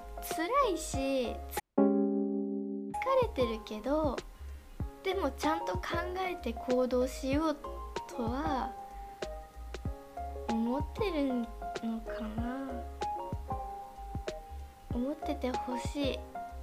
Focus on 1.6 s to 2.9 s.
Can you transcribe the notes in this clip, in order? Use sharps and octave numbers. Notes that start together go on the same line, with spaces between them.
G#3 C#4 G4